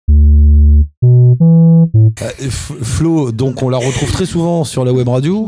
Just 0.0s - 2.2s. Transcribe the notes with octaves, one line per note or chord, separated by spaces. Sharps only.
D2
B2
E3
A2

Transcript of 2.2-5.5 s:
Flo, donc on la retrouve très souvent sur la web radio.